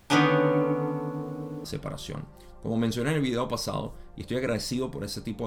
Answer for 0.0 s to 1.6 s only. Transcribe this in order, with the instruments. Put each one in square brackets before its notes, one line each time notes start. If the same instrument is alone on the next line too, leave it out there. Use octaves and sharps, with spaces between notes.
[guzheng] D3 D#3 B3 C#4 D4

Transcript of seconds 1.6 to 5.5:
separación. Como mencioné en el video pasado, y estoy agradecido por ese tipo